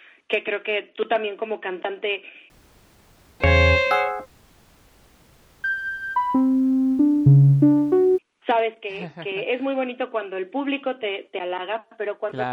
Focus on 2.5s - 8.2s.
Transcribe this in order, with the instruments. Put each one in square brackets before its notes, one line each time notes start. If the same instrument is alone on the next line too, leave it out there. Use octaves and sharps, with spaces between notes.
[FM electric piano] E2 [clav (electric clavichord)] C#3 G#5 [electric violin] C5 [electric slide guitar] C#5
[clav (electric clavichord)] G#4 F#5 [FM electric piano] E6
[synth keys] G6
B5
C4
D4
C#3
D4
F#4